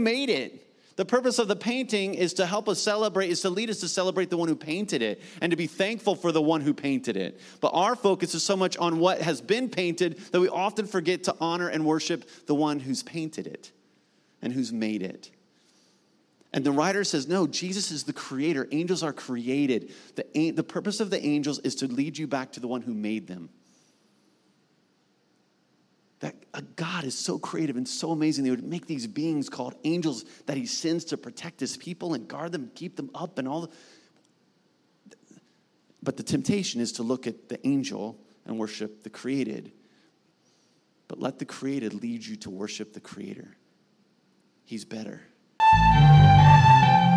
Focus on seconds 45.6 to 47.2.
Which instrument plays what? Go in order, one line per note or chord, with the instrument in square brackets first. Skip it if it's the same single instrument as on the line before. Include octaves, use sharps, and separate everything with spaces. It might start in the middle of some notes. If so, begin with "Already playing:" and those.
Already playing: [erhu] A5
[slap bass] A1
[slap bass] D3 [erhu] G5
[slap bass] G1
[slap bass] C3 [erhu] A5
[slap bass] C3
[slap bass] F3 [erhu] G5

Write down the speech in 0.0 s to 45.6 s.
made it. The purpose of the painting is to help us celebrate, is to lead us to celebrate the one who painted it and to be thankful for the one who painted it. But our focus is so much on what has been painted that we often forget to honor and worship the one who's painted it and who's made it. And the writer says, no, Jesus is the creator. Angels are created. The, the purpose of the angels is to lead you back to the one who made them. That a God is so creative and so amazing. They would make these beings called angels that he sends to protect his people and guard them and keep them up and all. The, but the temptation is to look at the angel and worship the created. But let the created lead you to worship the creator. He's better.